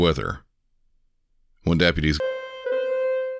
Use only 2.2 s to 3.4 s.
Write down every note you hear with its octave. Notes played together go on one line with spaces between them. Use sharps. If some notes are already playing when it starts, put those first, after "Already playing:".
Already playing: C5
B4
C5